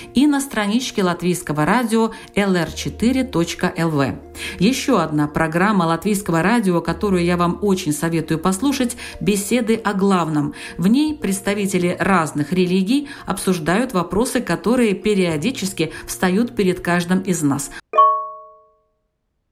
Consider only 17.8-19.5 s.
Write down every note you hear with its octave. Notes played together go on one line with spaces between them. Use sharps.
A4 D#5 C#6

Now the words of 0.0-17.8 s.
и на страничке латвийского радио lr4.lv. Еще одна программа латвийского радио, которую я вам очень советую послушать– «Беседы о главном». В ней представители разных религий обсуждают вопросы, которые периодически встают перед каждым из нас.